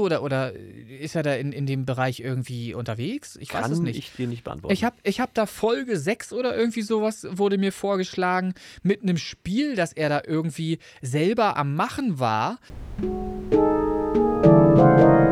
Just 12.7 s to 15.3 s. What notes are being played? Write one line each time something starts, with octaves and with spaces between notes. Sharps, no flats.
G#3 F#4
D#4 G#4 A4
A#3 G#4
D3 E3 G3 E4 A4 D5
C#3 G#3 A3 C5 F5 F#5
E4 A#4 C#5 D#5